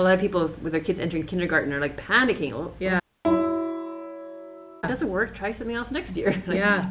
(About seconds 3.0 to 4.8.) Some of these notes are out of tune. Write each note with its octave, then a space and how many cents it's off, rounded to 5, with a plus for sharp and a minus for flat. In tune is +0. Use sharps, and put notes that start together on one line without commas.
F#3 +20 E4 +0 C6 -40